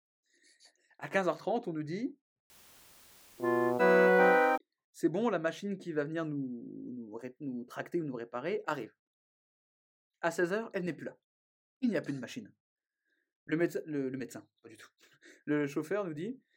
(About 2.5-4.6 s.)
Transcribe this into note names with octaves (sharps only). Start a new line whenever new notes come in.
B2 F4
F#3 B3 E4 B4 E6
C4 D#4 G5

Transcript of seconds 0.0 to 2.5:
À 15h30, on nous dit